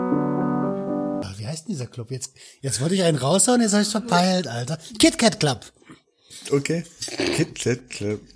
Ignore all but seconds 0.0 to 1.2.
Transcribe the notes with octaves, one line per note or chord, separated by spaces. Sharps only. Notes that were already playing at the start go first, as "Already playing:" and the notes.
Already playing: F#3 B3
D3
F#3 B3
G3
B3 D4